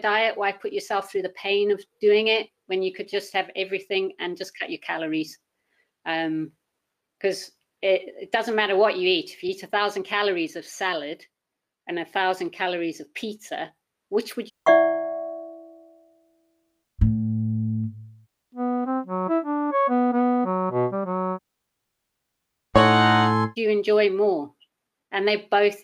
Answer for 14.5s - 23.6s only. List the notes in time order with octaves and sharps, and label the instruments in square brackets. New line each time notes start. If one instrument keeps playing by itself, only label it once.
[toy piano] E4 D5 E5 F#5 C#6
[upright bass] A2
[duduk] B3
C4
F#3
E4
D4
C#5
B3
B3
F#3
B2
G3
F#3
[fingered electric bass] A2 [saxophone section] D#4 F#5 [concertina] A4 G#5 C6 [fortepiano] C#5